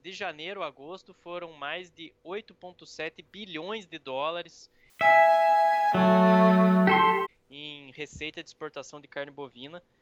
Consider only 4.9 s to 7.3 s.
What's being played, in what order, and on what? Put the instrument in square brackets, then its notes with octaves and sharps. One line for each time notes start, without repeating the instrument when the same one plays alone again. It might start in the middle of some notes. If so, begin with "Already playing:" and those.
[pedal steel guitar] E5 [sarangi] G#5
[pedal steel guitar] F#3 [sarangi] A3
[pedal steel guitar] G4 A4 C6